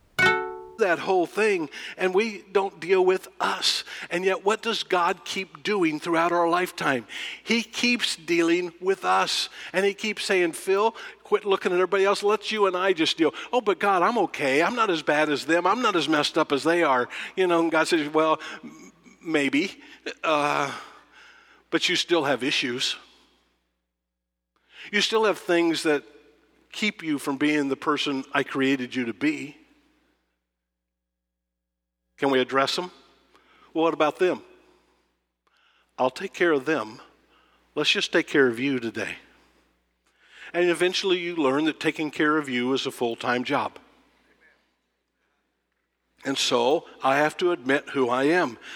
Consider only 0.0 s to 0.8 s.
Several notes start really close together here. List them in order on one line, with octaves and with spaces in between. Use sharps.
F#5 F#4 A4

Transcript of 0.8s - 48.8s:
that whole thing and we don't deal with us. And yet, what does God keep doing throughout our lifetime? He keeps dealing with us. And He keeps saying, Phil, quit looking at everybody else. Let you and I just deal. Oh, but God, I'm okay. I'm not as bad as them. I'm not as messed up as they are. You know, and God says, well, maybe. Uh, but you still have issues. You still have things that keep you from being the person I created you to be? Can we address them? Well, what about them? I'll take care of them. Let's just take care of you today. And eventually you learn that taking care of you is a full time job. And so I have to admit who I am.